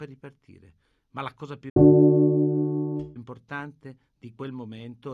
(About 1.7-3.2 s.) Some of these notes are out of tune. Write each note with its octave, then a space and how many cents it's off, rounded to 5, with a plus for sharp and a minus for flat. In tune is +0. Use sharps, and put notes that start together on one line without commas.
D3 +30 D4 +0 F#4 -10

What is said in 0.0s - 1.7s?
per ripartire, ma la cosa più